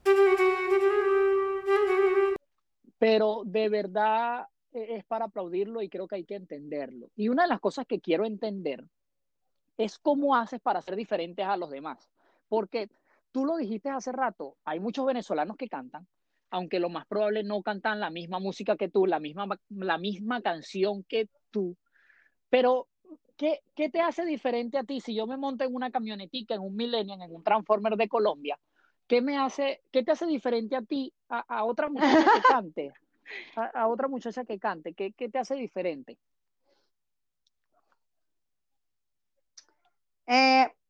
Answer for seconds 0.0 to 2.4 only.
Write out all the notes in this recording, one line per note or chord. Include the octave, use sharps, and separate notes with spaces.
G4
G4
F#4
F#4
G4
G4
G#4
G4
G4
G#4
F#4
G4
F#4
G4